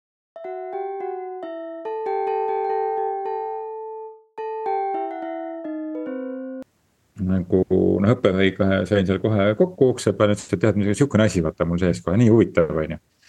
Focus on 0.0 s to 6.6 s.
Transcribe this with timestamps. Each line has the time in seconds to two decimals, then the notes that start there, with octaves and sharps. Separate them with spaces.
0.36 E5
0.44 F#4 F#5
0.73 G4 G5
1.00 F#4 F#5
1.43 E4 E5
1.85 A4 A5
2.06 G4 G5
2.27 A4 A5
2.48 G4 G5
2.64 G5
2.70 A4 A5
2.97 G4 G5
3.19 G5
3.25 A4 A5
4.38 A4 A5
4.66 G4 G5
4.94 E4 E5
5.11 F#5
5.22 E4 E5
5.64 D#4 D#5
5.95 B4
6.06 C4 C5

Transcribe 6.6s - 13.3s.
nagu noh, õppejuhiga sain seal kohe kokku ukse peal, ütles, et tead, sihukene asi vaata mul sees kohe, nii huvitav, on ju